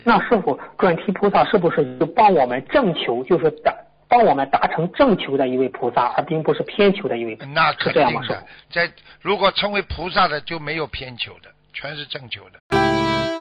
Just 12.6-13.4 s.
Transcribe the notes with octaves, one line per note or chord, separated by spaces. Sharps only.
C#2 A2 E4 G4 G5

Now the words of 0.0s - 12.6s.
那师傅，转提菩萨是不是就帮我们正求，就是达帮我们达成正求的一位菩萨，而并不是偏求的一位菩萨？那肯定的，在如果成为菩萨的就没有偏求的，全是正求的。